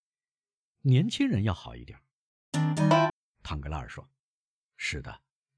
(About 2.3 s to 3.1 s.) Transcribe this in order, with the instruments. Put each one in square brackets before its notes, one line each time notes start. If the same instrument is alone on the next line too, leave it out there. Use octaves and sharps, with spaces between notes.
[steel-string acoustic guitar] D#3 C4 D4
[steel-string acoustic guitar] D#3 D#5 G#5 [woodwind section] G3 D#4
[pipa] E4 [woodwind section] F4 G5 A5